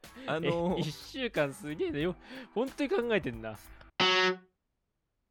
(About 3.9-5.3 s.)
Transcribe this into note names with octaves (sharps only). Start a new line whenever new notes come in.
F#3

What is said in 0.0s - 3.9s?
ああの1週間すげえなよ。本当に考えてんな。